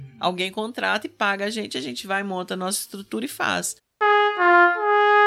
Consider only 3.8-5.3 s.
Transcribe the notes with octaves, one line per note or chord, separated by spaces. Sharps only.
G#4
F4
G#4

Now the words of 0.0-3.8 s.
Alguém contrata e paga a gente, a gente vai, monta a nossa estrutura e faz.